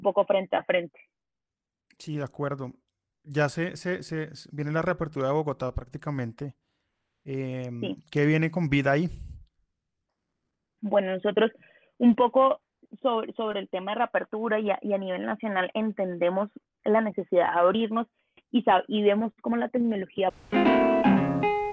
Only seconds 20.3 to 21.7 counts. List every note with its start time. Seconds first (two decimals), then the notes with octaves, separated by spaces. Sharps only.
20.52 G#3 C4 F4
20.65 A3 A#3 C4 D4 E4 F#4
21.04 G2 A#2 G3 C4 G#5
21.16 F2 C#3
21.43 G#4